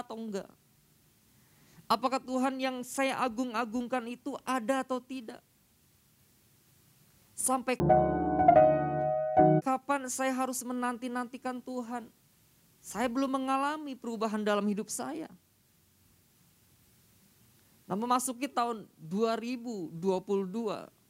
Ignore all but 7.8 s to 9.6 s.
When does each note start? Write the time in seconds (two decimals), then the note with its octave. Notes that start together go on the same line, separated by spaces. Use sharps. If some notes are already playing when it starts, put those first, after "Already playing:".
Already playing: D#2 D3 F3 G#3
7.89 D#5 F#5
8.39 F#5
8.48 F5
8.56 D#5 F#5
9.37 D#3 F#3 D#5 F#5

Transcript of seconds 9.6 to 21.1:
kapan saya harus menanti-nantikan Tuhan? Saya belum mengalami perubahan dalam hidup saya. Nah memasuki tahun 2022,